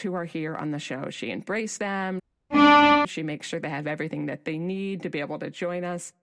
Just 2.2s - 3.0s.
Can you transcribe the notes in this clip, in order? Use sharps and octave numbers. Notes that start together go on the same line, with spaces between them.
D4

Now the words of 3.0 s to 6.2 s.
She makes sure they have everything that they need to be able to join us.